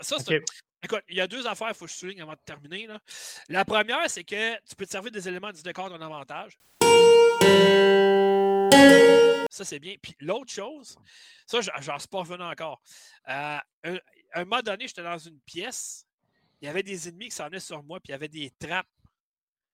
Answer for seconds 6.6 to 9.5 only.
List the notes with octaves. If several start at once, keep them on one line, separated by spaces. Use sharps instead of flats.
A#4
G3
C#4
A#4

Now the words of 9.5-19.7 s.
Ça, c'est bien. Puis l'autre chose, ça, j'en suis pas revenu encore. Euh, un, un moment donné, j'étais dans une pièce. Il y avait des ennemis qui s'en venaient sur moi, puis il y avait des trappes